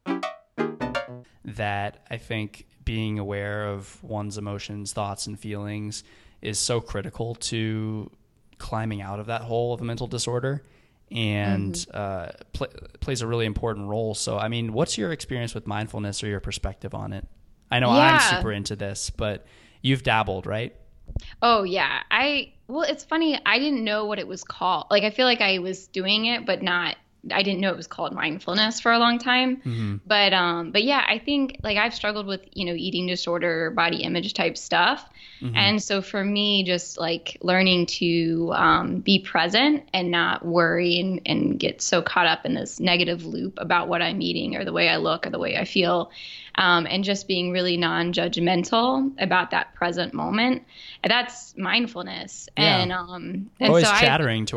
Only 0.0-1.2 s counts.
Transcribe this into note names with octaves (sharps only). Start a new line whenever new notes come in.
F#3 C#4 E4 G4
D#5 E5 F#5 C#6 D6
D#3 A#3 D#4 F4 G4 G#4
A#1 C3 B3 D4 D#5 A5
C#5 D5 F5 A#5 F6 G6
B2